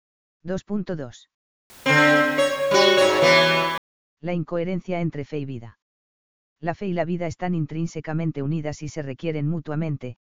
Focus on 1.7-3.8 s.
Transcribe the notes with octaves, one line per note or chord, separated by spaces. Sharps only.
D3 C4
C#5
G3 F#4
G#2 C#5
E3 B3